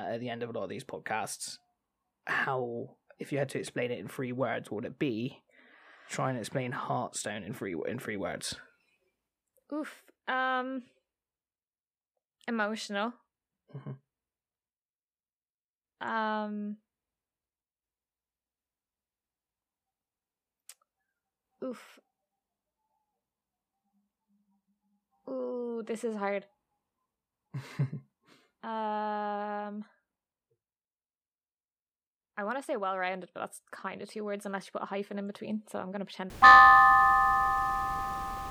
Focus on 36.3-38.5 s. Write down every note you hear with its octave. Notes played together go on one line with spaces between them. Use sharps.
G5 C6 D6 D#6 A6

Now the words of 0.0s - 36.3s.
at the end of a lot of these podcasts, how if you had to explain it in three words, what would it be? Try and explain Hearts of Stone in three in three words. Oof. Um. Emotional. Mhm. Um. Oof. Ooh, this is hard. Um. I want to say well-rounded, but that's kind of two words unless you put a hyphen in between. So I'm going to pretend